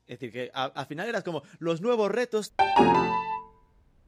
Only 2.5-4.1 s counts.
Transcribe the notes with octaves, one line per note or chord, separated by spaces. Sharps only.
G5 A5
D2 C3 F3 A3 C#4 G#5 A#5
A5 B5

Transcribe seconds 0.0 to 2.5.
Es decir, que al final eras como los nuevos retos